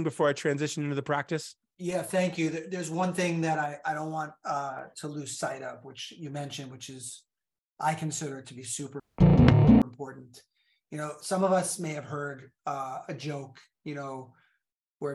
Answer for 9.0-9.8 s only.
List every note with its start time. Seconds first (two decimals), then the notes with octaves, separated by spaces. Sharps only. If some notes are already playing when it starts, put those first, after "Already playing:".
9.20 A#1 D3 F3
9.37 A1 D#2 C3 B3
9.51 A2 D3
9.67 A#1 A3 B3 C#4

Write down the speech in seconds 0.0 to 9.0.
before I transition into the practice? Yeah, thank you. There's one thing that I, I don't want uh, to lose sight of, which you mentioned, which is I consider it to be super